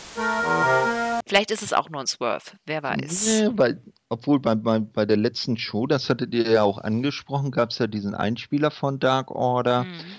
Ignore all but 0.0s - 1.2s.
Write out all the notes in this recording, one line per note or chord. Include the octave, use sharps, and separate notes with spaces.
A3 A#4
E2
C3
A#3